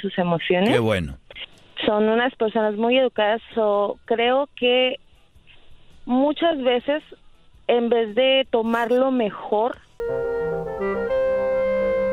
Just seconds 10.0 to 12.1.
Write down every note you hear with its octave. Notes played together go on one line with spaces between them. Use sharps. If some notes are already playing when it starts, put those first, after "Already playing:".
Already playing: A#4
C3
C3
E3
C3
C3 A4
G3 G4
C3 A#4
C3 C5
G3
C3
G3
G3
A#2
G3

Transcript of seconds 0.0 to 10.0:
sus emociones. Qué bueno. Son unas personas muy educadas, o creo que muchas veces en vez de tomar lo mejor